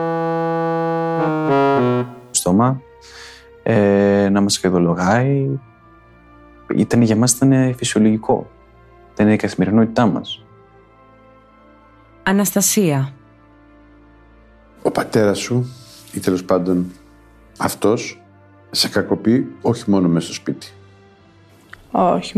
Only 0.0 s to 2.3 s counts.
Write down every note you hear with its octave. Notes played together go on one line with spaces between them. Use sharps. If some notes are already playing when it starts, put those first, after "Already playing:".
Already playing: E3
D#3
C#3
B2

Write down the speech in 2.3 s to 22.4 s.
στόμα, ε, να μας ειδολογάει. Ήταν για μας ήταν φυσιολογικό. Ήταν η καθημερινότητά μας. Αναστασία. Ο πατέρας σου ή τέλος πάντων αυτός σε κακοποιεί όχι μόνο μέσα στο σπίτι. Όχι,